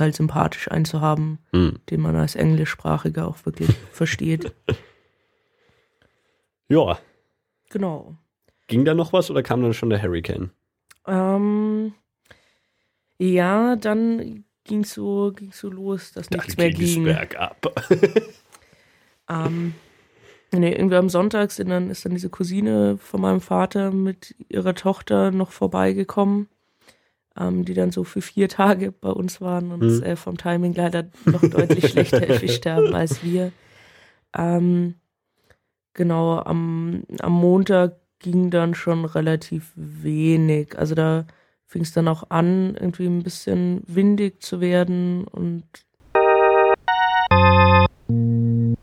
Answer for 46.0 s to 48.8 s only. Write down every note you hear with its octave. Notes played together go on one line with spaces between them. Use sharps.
G4 A#4 D#5
F#5 A#5
F#2 C5 A5 D#6
A#2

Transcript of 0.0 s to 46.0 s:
halt sympathisch, einen zu haben, Hm. den man als Englischsprachiger auch wirklich versteht. Ja, Genau. ging da noch was oder kam dann schon der Hurricane? Ähm, ja, dann ging so, ging's so los, dass nichts mehr ging es ging. bergab. Ähm, nee, irgendwie am Sonntag sind dann, ist dann diese Cousine von meinem Vater mit ihrer Tochter noch vorbeigekommen, ähm, die dann so für vier Tage bei uns waren und Mhm. äh, vom Timing leider noch deutlich schlechter erwischt haben als wir. Ähm, genau, am, am Montag ging dann schon relativ wenig. Also da fing es dann auch an, irgendwie ein bisschen windig zu werden und